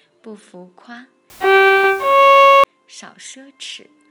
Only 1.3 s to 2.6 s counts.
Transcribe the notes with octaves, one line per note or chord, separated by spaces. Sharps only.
G4
C#5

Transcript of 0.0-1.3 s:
不浮夸，